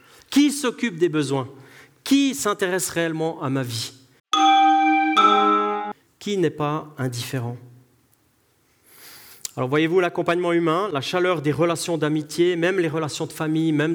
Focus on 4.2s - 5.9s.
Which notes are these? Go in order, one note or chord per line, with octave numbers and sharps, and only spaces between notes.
D#4 G5 D#6
G#3 D#6 E6